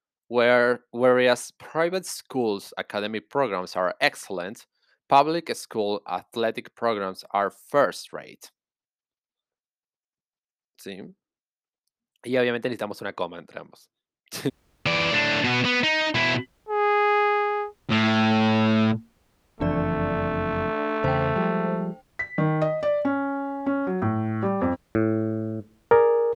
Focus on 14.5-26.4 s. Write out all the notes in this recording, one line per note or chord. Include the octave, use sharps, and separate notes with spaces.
E3 D5
A2 D4
B2 B3
B3
D#4
B2 E4
G#4
A2
F#1 F2 E3 A3 D4 D5
E2 C#3 C5 G5
F3 G3 G#3
B6
D#3
D#5
D5
C#4
C#4
F#3
A2
G3
F2
A2
G#4 A#4 D5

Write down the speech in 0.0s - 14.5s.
where whereas private schools academic programs are excellent, public school athletic programs are first rate. ¿Sí? Y obviamente necesitamos una coma entre ambos.